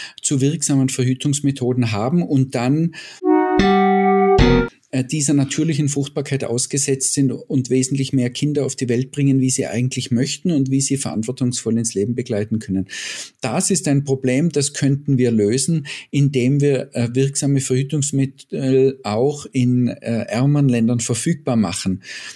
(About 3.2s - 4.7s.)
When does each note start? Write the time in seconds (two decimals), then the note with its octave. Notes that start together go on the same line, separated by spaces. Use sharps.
3.22 D#4 F#4
3.59 G3 G4 F#5
4.38 F1 C#3 B3 F#4 A#4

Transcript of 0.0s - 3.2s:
zu wirksamen Verhütungsmethoden haben und dann